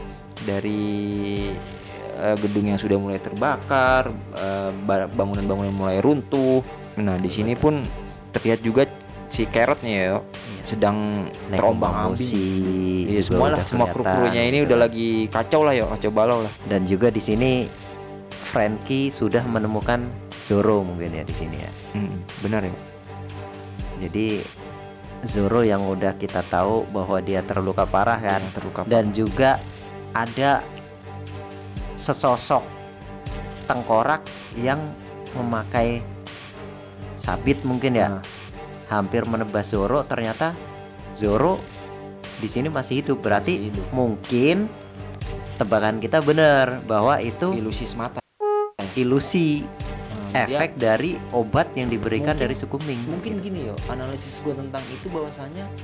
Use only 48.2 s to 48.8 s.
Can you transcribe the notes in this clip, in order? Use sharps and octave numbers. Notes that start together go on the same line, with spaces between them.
G#4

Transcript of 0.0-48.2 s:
dari eh, gedung yang sudah mulai terbakar, eh, ba- bangunan-bangunan mulai runtuh. Nah, di sini pun terlihat juga si Carrotnya ya Iya. sedang Naik terombang ambing. Juga semua lah, semua kelihatan, kru-krunya ini gitu udah lagi kacau lah ya, kacau balau lah. dan juga di sini Frankie sudah menemukan Zoro mungkin ya di sini ya. Mm, benar ya. Jadi Zoro yang udah kita tahu bahwa dia terluka parah kan Yang terluka dan juga ada sesosok tengkorak yang memakai sabit mungkin ya Nah. hampir menebas Zoro ternyata Zoro di sini masih hidup berarti Masih hidup. mungkin tebakan kita benar bahwa itu ilusi semata